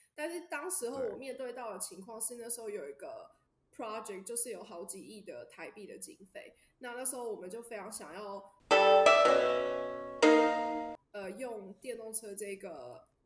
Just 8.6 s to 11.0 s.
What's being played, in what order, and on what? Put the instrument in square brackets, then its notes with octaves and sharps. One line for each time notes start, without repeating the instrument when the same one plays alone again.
[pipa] G3 A4
D5 E5
B2 C#4
A#3 D#4 F5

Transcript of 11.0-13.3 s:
呃用电动车这个